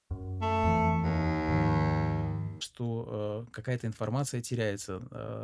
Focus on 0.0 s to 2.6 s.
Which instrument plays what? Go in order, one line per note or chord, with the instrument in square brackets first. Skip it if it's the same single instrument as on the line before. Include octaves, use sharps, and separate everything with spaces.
[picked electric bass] F#2
[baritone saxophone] A3
[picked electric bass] F2 E3
[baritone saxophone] D#2
[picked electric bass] G#2 D#3 F3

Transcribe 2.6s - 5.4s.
что э, какая-то информация теряется